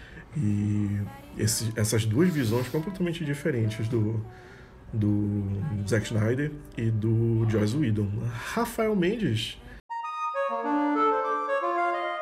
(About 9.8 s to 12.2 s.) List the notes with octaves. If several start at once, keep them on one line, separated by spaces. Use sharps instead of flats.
A#5
D#6
C#5
A#3
D4
A4
C5
D6
C#5
F4
F5
D#5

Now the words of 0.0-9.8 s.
e esse, essas duas visões completamente diferentes do, do Zack Snyder e do Joss Whedon. Rafael Mendes,